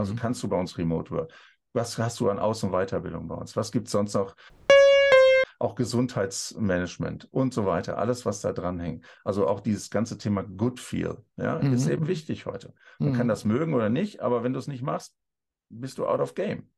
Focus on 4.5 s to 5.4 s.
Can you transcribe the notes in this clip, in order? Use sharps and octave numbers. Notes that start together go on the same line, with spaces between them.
C#5
C5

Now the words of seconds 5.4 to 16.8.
Auch Gesundheitsmanagement und so weiter. Alles, was da dran hängt. Also auch dieses ganze Thema Good Feel, ja, mhm. ist eben wichtig heute. Man mhm. kann das mögen oder nicht, aber wenn du es nicht machst, bist du out of game.